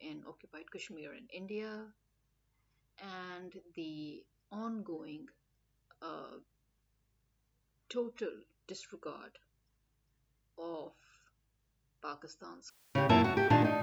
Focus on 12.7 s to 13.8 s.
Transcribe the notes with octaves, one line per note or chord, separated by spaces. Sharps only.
C#3 G4
F#2 A#2 A#3 E4 E5 A5
F#4
G4
A#2 D#3 A#3 D4 A5
D#4